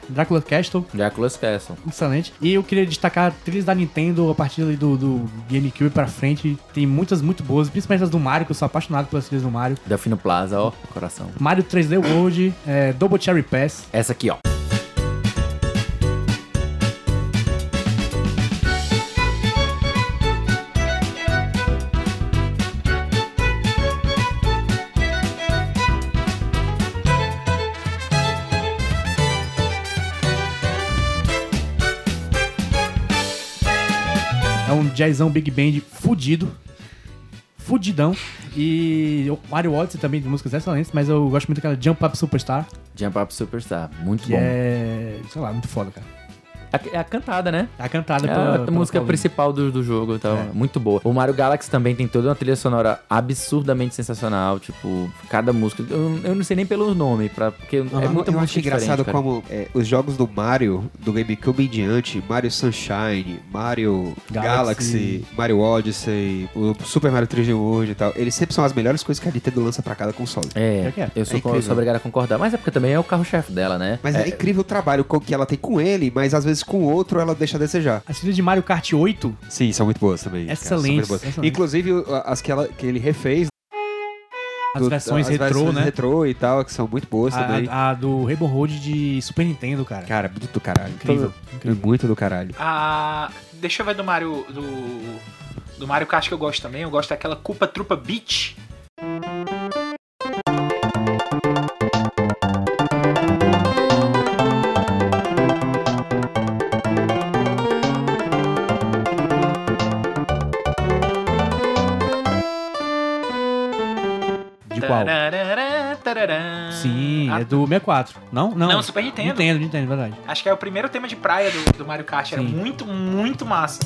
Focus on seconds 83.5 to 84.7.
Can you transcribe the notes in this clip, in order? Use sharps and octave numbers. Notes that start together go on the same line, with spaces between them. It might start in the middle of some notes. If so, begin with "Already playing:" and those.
G#4
B4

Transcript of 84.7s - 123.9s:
As versões retrô, versões né? retrô e tal, que são muito boas também. a, a do Rainbow Road de Super Nintendo, cara. Cara, muito do caralho. Incrível, Todo- Muito do caralho. Ah, deixa eu ver do Mario. Do, do Mario Kart que eu gosto também. Eu gosto daquela Culpa Trupa Beach. De qual? Tararara, tarará. Sim, Ah, é do 64. Não? Não, Não, Super Nintendo. Nintendo, Nintendo, verdade. Acho que é o primeiro tema de praia do, do Mario Kart. Era Sim. muito, muito massa.